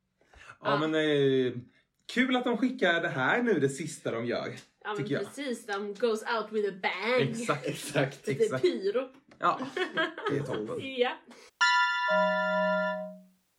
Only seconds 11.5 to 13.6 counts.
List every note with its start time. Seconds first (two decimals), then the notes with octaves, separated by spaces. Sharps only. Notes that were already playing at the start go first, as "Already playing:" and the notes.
11.61 B5 F6 A6
12.06 F#3 D#5 C6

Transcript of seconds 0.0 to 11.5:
Ja, men eh, kul att de skickar det här nu, det sista de gör. Ja men Tycker jag. precis, de goes out with a bang. Exakt. Exakt. Lite exakt. pyro. Ja, det är toppen. Ja.